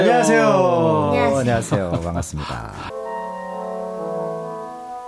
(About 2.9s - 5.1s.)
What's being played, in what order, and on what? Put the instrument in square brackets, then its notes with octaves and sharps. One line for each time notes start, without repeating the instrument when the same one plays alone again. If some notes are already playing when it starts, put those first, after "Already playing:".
Already playing: [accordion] A3 C4
F#3 A#5
A3
E3
B3
B3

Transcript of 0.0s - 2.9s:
안녕하세요. 안녕하세요. 안녕하세요. 반갑습니다.